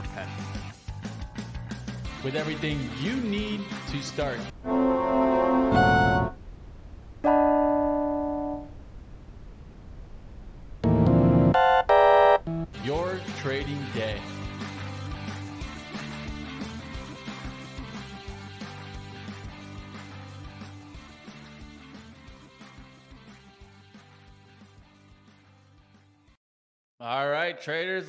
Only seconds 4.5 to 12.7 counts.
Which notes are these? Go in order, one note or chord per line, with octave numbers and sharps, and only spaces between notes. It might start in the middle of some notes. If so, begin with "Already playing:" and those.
F3 F#3 A3 C4
E1 A1 A#2 F#5
D4 D5 D#5 F#5 A5 B5
D#2 A2 E3 A#3
D2 A#2 E3 F3 C4
C5 F5 F#5 A5
G#4 B4 D5 E5 G5 A#5
E3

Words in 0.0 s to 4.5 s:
a penny. With everything you need to start